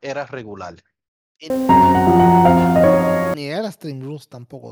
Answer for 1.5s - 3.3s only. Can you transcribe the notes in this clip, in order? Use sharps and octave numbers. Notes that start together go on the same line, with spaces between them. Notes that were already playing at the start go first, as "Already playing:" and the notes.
Already playing: C4
F#2 A#5
F#5
F3
F#5
C4 F5
D#5
D#4 C#5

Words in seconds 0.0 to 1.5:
era regular. Y